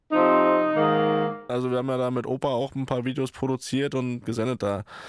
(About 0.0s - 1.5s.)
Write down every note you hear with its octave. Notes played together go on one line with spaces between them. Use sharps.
C3 F3 C4 D#4
G#2 D#3 A#3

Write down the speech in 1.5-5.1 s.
Also wir haben ja da mit Opa auch ein paar Videos produziert und gesendet da.